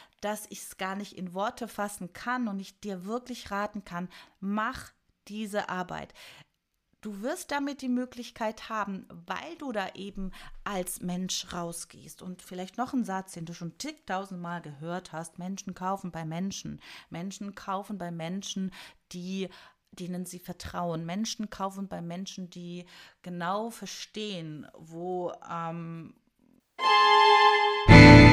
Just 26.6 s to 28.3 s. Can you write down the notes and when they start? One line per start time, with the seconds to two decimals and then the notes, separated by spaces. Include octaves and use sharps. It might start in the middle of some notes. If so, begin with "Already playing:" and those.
26.80 G#4 A5 C6
27.88 D#1 A2 D3 E3 B3 A5 C7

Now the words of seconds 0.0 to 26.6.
dass ich es gar nicht in Worte fassen kann und ich dir wirklich raten kann, mach diese Arbeit. Du wirst damit die Möglichkeit haben, weil du da eben als Mensch rausgehst. Und vielleicht noch ein Satz, den du schon zigtausendmal gehört hast. Menschen kaufen bei Menschen. Menschen kaufen bei Menschen, die denen sie vertrauen. Menschen kaufen bei Menschen, die genau verstehen, wo ähm,